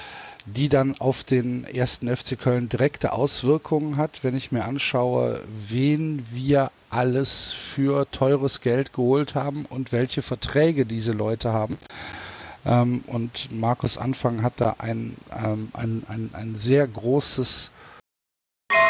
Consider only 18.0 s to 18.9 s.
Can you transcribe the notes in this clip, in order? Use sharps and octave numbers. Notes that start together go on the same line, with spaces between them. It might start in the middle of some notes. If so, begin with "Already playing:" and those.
E5 C6 C#6 A#6 C7 D#7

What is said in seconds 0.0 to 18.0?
die dann auf den ersten FC Köln direkte Auswirkungen hat, wenn ich mir anschaue, wen wir alles für teures Geld geholt haben und welche Verträge diese Leute haben. Ähm, und Markus Anfang hat da ein, ähm, ein, ein, ein sehr großes,